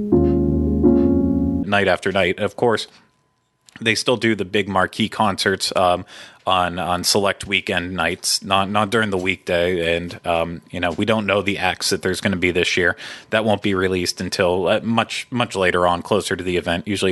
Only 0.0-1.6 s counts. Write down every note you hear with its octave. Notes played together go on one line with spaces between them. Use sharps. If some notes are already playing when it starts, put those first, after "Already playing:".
Already playing: G#3
D#2 C#4 F4
G#3
D#2
G#3
A#3 C#4 F4
F2
F3
F2